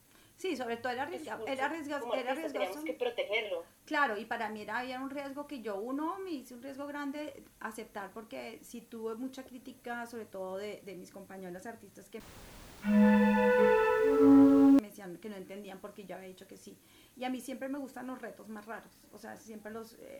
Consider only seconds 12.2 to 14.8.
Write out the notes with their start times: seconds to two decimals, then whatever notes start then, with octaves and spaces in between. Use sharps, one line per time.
12.83 G#3 B4 A5
13.58 A4
13.98 C#4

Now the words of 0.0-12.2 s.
Sí, sobre todo era, arriesgado, era arriesgado. Era riesgoso. Teníamos que protegerlo. Claro, y para mí era, había un riesgo que yo, uno, me hice un riesgo grande aceptar, porque si tuve mucha crítica, sobre todo de, de mis compañeros artistas que